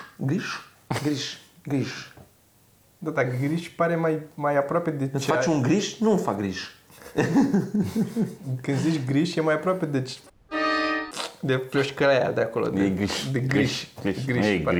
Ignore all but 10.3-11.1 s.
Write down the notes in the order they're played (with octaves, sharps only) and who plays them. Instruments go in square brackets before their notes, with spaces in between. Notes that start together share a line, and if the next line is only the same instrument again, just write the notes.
[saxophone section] D3 D#4 [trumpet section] G4 D5 D#5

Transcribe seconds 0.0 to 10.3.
griș, griș, griș. Da, dar griș pare mai, mai aproape de Îți ce faci un griș? Nu îmi fac griș. Când zici griș, e mai aproape de,